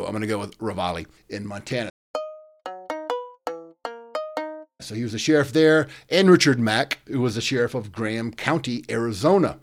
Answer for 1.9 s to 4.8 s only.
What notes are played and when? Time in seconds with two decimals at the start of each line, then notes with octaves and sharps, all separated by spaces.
2.15 D#5
2.66 F#3
2.90 D#4
3.10 B4
3.47 E3
3.85 A#3
4.15 D#5
4.37 D#4